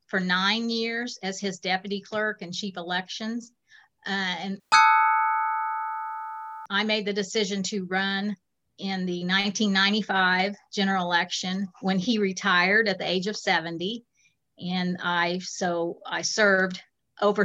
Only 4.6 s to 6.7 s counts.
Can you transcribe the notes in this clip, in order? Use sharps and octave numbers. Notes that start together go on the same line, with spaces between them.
A5 D#6 E6 F#6 G#6 C#7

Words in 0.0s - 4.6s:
for nine years as his deputy clerk and chief elections. Uh, and